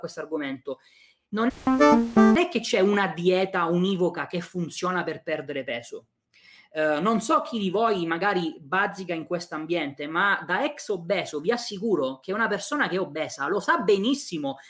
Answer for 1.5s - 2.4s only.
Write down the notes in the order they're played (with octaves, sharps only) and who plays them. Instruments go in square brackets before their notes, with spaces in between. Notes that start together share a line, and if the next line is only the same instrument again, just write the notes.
[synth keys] C4
[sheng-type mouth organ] D4 A4 D5
[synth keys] A#3
[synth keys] A3 [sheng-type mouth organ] G4